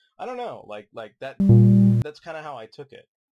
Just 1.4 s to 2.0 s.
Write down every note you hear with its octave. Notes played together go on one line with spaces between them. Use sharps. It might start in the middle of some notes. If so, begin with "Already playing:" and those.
Already playing: G3
A#2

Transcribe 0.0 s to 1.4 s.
I don't know. Like like that.